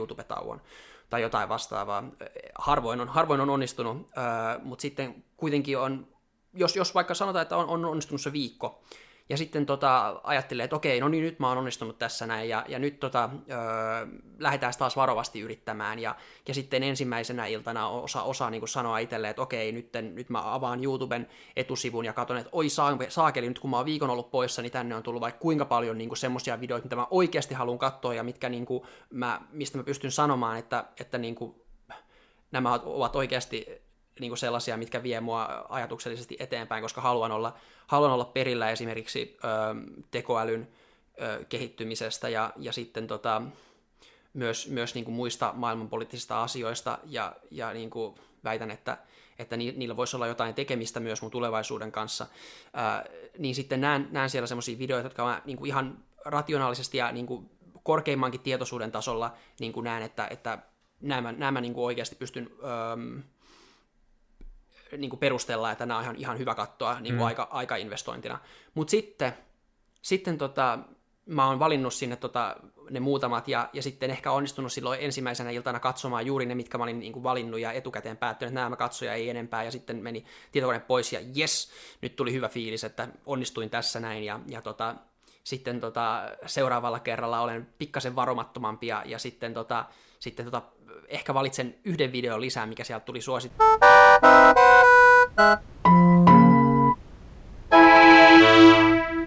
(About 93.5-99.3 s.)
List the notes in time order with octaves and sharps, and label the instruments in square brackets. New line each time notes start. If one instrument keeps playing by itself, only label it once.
[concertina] A4
B4 D5 G5 A#5
C4 D#4 B4 E5
B4 C5 F#5
B4
G#3 E5 F#6
[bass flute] F3 [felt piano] B5
[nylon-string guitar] C#3 A#3 [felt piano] B5
[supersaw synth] E4 [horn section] A4 C5 G#5
[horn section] A2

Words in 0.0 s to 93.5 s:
YouTube-tauon tai jotain vastaavaa. Harvoin on, harvoin on onnistunut, mutta sitten kuitenkin on, jos, jos vaikka sanotaan, että on, on onnistunut se viikko, ja sitten tota, ajattelee, että okei, no niin nyt mä oon onnistunut tässä näin, ja, ja nyt tota, öö, lähdetään taas varovasti yrittämään, ja, ja sitten ensimmäisenä iltana osa, osaa niin sanoa itselleen, että okei, nyt, nyt mä avaan YouTuben etusivun ja katson, että oi saakeli, nyt kun mä oon viikon ollut poissa, niin tänne on tullut vaikka kuinka paljon niin semmoisia videoita, mitä mä oikeasti haluan katsoa, ja mitkä niin kuin mä, mistä mä pystyn sanomaan, että, että niin kuin, nämä ovat oikeasti niin kuin sellaisia, mitkä vie mua ajatuksellisesti eteenpäin, koska haluan olla, haluan olla perillä esimerkiksi ö, tekoälyn ö, kehittymisestä ja, ja sitten tota, myös, myös niin kuin muista maailmanpoliittisista asioista ja, ja niin kuin väitän, että, että niillä voisi olla jotain tekemistä myös mun tulevaisuuden kanssa, ö, niin sitten näen, näen siellä semmoisia videoita, jotka mä niin kuin ihan rationaalisesti ja niin kuin korkeimmankin tietoisuuden tasolla niin kuin näen, että, että nämä, nämä niin kuin oikeasti pystyn... Ö, niin kuin perustella, että nämä on ihan, ihan hyvä katsoa niin kuin mm. aika, aikainvestointina. Mutta sitten, sitten tota, mä oon valinnut sinne tota, ne muutamat ja, ja sitten ehkä onnistunut silloin ensimmäisenä iltana katsomaan juuri ne, mitkä mä olin niin kuin valinnut ja etukäteen päättänyt, että nämä mä katsoja ei enempää ja sitten meni tietokone pois ja yes, nyt tuli hyvä fiilis, että onnistuin tässä näin ja, ja tota, sitten tota, seuraavalla kerralla olen pikkasen varomattomampi ja, ja sitten, tota, sitten tota, ehkä valitsen yhden videon lisää, mikä sieltä tuli